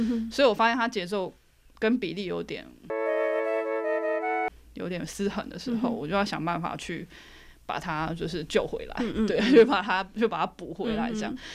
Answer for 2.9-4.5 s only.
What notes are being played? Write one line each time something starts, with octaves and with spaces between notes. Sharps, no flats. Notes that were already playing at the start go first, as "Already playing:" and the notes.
Already playing: E4 A4 C#5
D#5
E5
C#5
D#5
D#5
F#5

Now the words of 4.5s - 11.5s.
有点失衡的时候，我就要想办法去。把它就是救回来，对， 就把它就把它补回来这样。